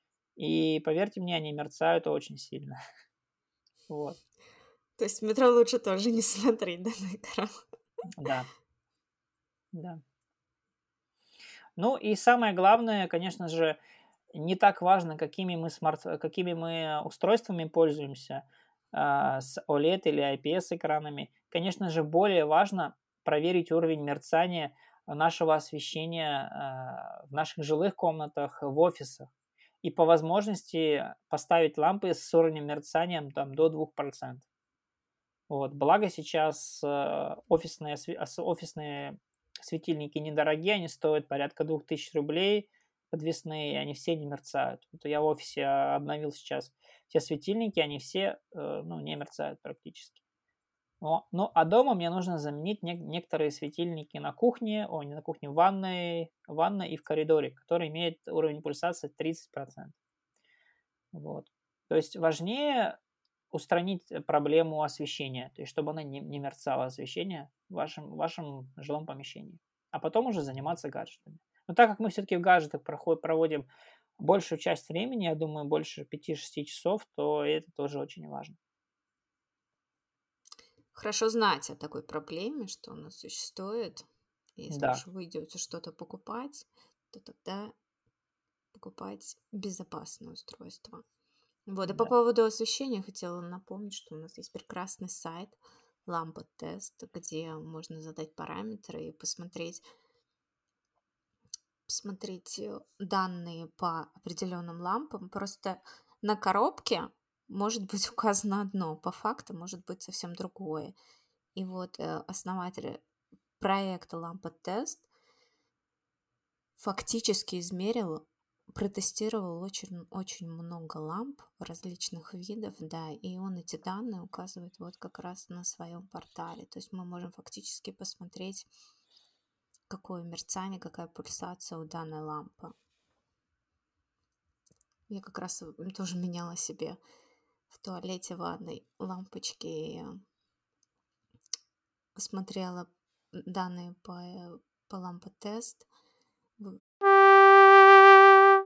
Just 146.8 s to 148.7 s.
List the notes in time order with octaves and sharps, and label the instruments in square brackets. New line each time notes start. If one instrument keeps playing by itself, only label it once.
[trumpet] G4